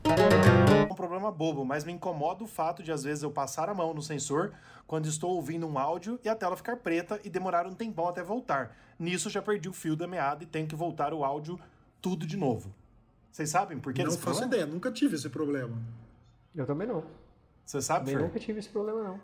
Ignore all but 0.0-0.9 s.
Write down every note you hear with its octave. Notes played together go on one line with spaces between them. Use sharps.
E3 D#4
F#3 G#3
G2 D#3 F#3
G2 B2 F3
D3 G#3